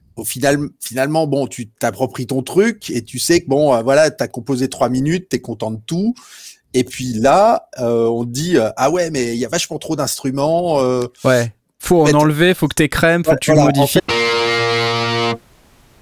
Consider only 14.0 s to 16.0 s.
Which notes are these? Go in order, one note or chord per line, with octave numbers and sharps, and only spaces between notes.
A#2 A#3